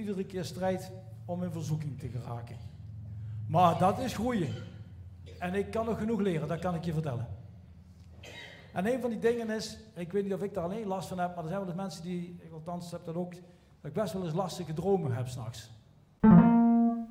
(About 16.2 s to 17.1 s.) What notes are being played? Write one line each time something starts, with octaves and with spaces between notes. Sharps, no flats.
A3
F3
A#3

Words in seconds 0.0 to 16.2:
iedere keer strijd om in verzoeking te geraken. Maar dat is groeien. En ik kan nog genoeg leren, dat kan ik je vertellen. En een van die dingen is, ik weet niet of ik daar alleen last van heb, maar er zijn wel eens mensen die, ik althans heb dat ook, dat ik best wel eens lastige dromen heb s'nachts.